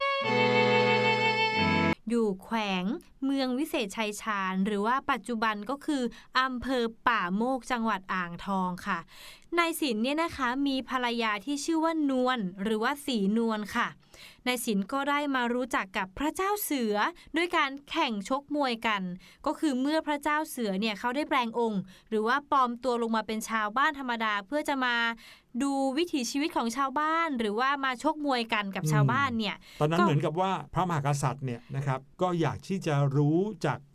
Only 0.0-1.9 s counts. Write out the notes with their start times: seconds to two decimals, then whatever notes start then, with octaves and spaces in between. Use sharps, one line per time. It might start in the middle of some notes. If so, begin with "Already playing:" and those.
Already playing: C#5
0.24 B2 G#3 B3 A4
1.54 F#2 E3 G#3 B3 E4